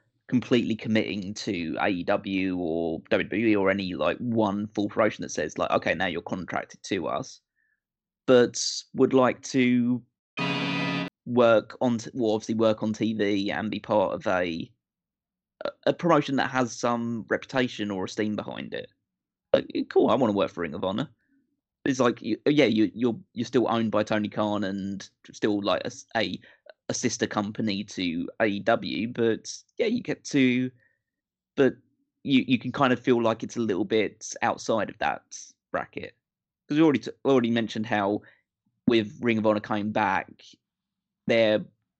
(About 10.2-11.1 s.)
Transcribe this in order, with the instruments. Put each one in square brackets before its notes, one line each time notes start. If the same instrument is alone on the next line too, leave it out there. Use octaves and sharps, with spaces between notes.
[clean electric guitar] F2 C#3 [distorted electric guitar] B4 D#5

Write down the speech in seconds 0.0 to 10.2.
completely committing to AEW or WWE or any like one full promotion that says like, okay, now you're contracted to us, but would like to